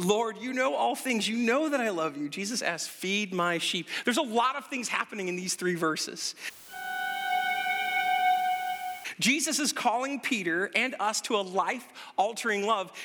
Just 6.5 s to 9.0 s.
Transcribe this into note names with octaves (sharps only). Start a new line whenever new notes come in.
F#5 G5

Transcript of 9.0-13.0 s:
Jesus is calling Peter and us to a life altering love.